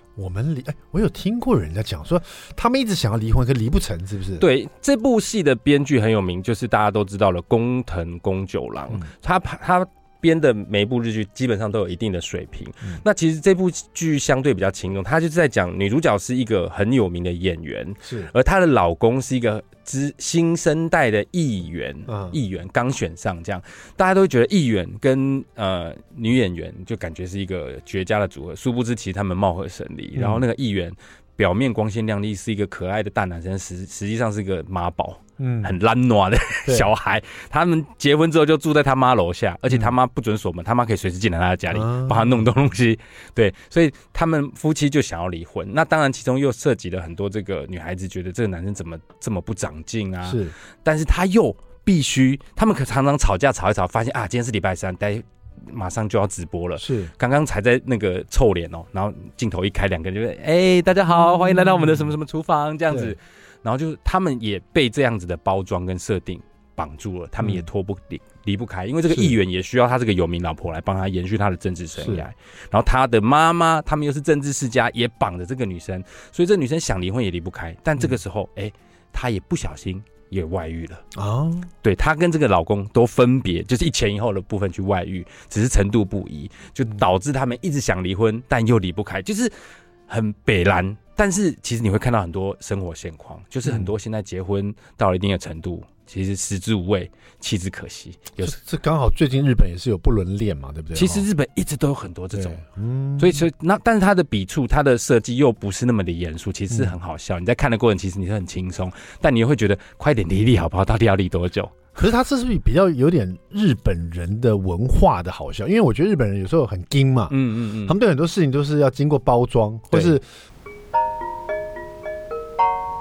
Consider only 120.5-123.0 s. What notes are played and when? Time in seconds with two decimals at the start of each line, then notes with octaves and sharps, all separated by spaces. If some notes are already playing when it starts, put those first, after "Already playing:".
120.66 G#4
120.94 C5 D#5 A#5
121.21 F4
121.49 G#4 D#5
121.76 F4
122.03 G#4 D#5
122.31 A#4
122.59 C#5 F#5 A#5 C#6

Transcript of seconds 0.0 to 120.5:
我们离哎，我有听过人家讲说，他们一直想要离婚，可离不成，是不是？对，这部戏的编剧很有名，就是大家都知道了工藤公九郎，嗯、他他。编的每一部日剧基本上都有一定的水平。嗯、那其实这部剧相对比较轻松，他就是在讲女主角是一个很有名的演员，是，而她的老公是一个之新生代的议员，议员刚选上，这样大家都会觉得议员跟呃女演员就感觉是一个绝佳的组合，殊不知其实他们貌合神离。嗯、然后那个议员表面光鲜亮丽，是一个可爱的大男生，实实际上是个妈宝。嗯，很懒惰的小孩，他们结婚之后就住在他妈楼下，而且他妈不准锁门，他妈可以随时进来他的家里帮他弄东西。对，所以他们夫妻就想要离婚。那当然，其中又涉及了很多这个女孩子觉得这个男生怎么这么不长进啊？是，但是他又必须，他们可常常吵架吵一吵，发现啊，今天是礼拜三，待马上就要直播了。是，刚刚才在那个臭脸哦，然后镜头一开，两个人就哎、欸，大家好，欢迎来到我们的什么什么厨房这样子。然后就是他们也被这样子的包装跟设定绑住了，他们也脱不离离不开，因为这个议员也需要他这个有名老婆来帮他延续他的政治生涯。然后他的妈妈，他们又是政治世家，也绑着这个女生，所以这女生想离婚也离不开。但这个时候，哎，她也不小心也外遇了哦。对，她跟这个老公都分别就是一前一后的部分去外遇，只是程度不一，就导致他们一直想离婚，但又离不开，就是很北蓝。但是其实你会看到很多生活现况，就是很多现在结婚到了一定的程度，嗯、其实食之无味，弃之可惜。有这这刚好最近日本也是有不伦恋嘛，对不对？其实日本一直都有很多这种，嗯，所以所以那但是它的笔触，它的设计又不是那么的严肃，其实是很好笑。嗯、你在看的过程，其实你是很轻松，但你又会觉得快点离离好不好？到底要离多久？可是他这是不是比较有点日本人的文化的好笑？因为我觉得日本人有时候很精嘛，嗯嗯嗯，他们对很多事情都是要经过包装，或是。